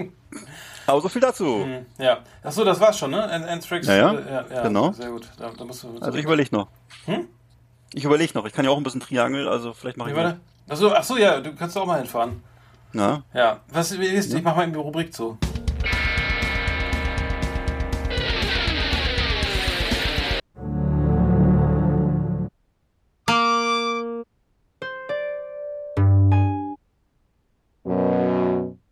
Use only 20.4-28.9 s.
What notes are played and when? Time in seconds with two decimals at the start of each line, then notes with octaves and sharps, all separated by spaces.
20.58 D2 A2 D3 F3 F#3
23.28 A#3 D6
24.82 C5
25.09 D5
25.97 G2
26.32 G#5
27.86 F#2 B2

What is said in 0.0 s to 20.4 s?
Aber so viel dazu. Ja. Achso, das war's schon, ne? Anthrax. Ja, ja. äh, ja, ja Genau. Sehr gut. Da, da musst du, Also ich überlege noch. Ich überlege noch. Ich kann ja auch ein bisschen Triangel, also vielleicht mache ich war mal. das? Achso, achso, ja, du kannst auch mal hinfahren. Na? Ja. Was ist, ich mach mal in die Rubrik zu.